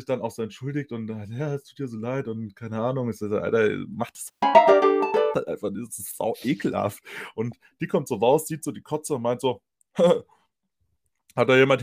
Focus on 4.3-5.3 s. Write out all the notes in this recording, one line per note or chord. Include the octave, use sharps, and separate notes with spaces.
C#4 C5 G#5 B5
D#4 E5 F5 A#5
D4 G4 A#4 D5
D4 G4 A4
A5
A4 B4 D5